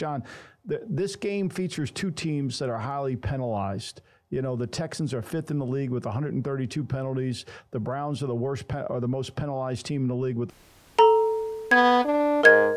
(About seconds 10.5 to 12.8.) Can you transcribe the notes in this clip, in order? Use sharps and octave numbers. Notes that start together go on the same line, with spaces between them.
A4 A#5
B3 G#6
D4
G#2 A#4 D#5 G#6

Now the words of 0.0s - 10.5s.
John, the, this game features two teams that are highly penalized. You know, the Texans are fifth in the league with 132 penalties. The Browns are the worst, pe- are the most penalized team in the league with